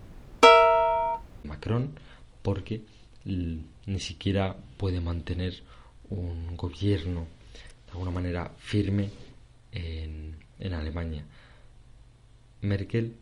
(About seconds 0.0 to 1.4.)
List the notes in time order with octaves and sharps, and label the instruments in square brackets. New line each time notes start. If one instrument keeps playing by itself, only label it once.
[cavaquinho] A#4 E5